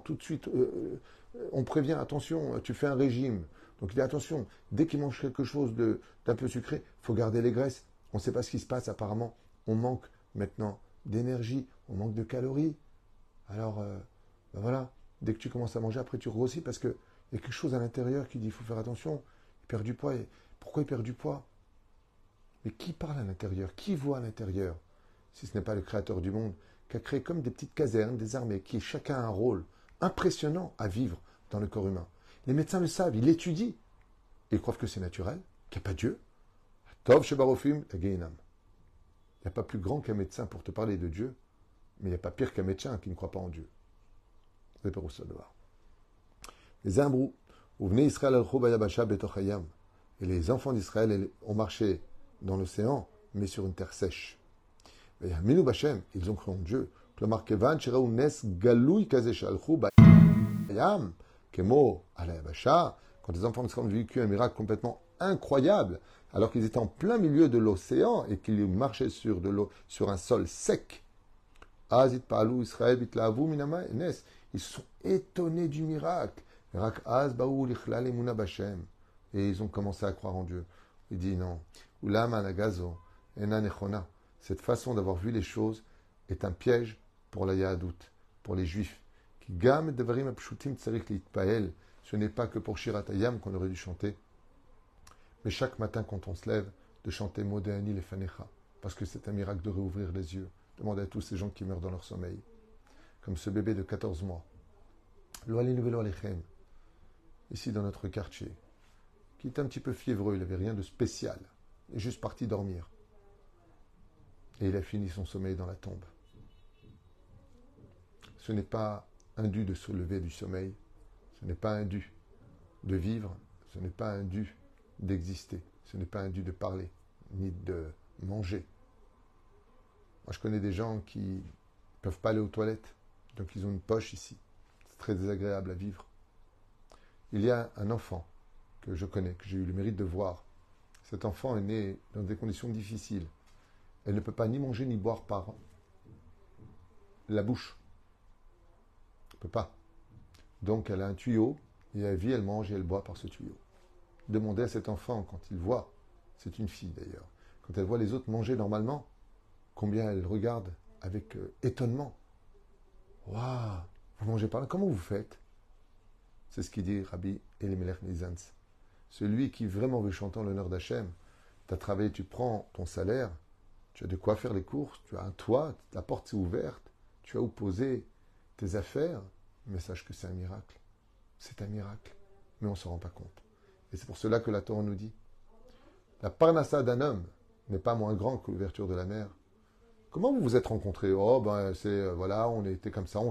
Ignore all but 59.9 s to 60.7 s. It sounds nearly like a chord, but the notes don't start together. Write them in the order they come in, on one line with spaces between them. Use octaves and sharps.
A2 E3 G#3